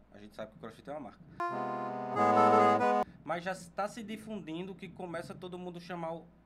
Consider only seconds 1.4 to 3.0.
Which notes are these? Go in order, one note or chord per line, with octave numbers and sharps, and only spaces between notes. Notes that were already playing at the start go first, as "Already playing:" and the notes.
Already playing: F4
C3 G#3 B3
A2 G#3 B3 G#4
A4
A4
G#4
G#3 B3 B4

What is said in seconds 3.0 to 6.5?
Mas já está se difundindo que começa todo mundo chamar o,